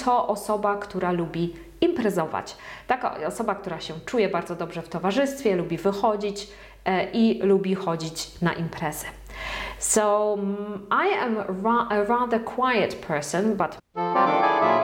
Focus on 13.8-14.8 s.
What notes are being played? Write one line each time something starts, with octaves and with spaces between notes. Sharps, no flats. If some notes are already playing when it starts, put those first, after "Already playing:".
F3 A4
F#3 G3 C4 F4 G4 D5
D#3 D4 A4 D6
E4 G#4 A4 D5 G#5
A#2 F#3 E4 F4 G#4 E5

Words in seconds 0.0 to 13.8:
to osoba, która lubi imprezować. Taka osoba, która się czuje bardzo dobrze w towarzystwie, lubi wychodzić e, i lubi chodzić na imprezy. So mm, I am a rather quiet person, but